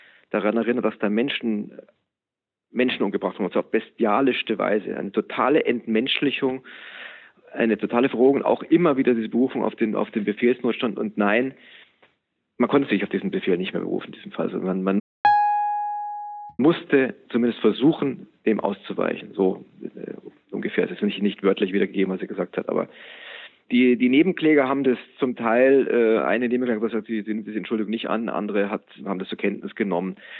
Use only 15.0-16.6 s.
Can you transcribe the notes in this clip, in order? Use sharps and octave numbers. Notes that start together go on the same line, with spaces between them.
G#5